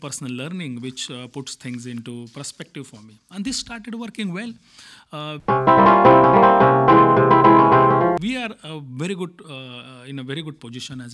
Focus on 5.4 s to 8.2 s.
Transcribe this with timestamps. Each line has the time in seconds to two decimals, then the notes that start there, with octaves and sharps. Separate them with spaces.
5.48 C3 C#4
5.67 C4 E4
5.77 G3 A#3
5.86 C#4 F4
6.05 C3 C4 E4
6.24 C#4
6.33 G3 A#3
6.42 C4
6.60 C3 C#4
6.88 E3 G#3 C4
7.16 C3
7.30 C4 E4
7.44 E3 G#3 C4 E4
7.59 C#4
7.72 C3 C4
7.90 C#4
8.01 F3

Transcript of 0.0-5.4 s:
personal learning, which uh, puts things into perspective for me. And this started working well. Uh,